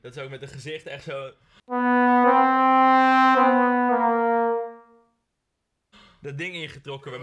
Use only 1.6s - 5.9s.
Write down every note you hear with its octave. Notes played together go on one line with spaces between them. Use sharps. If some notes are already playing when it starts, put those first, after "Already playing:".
B3
C4
B3
A#3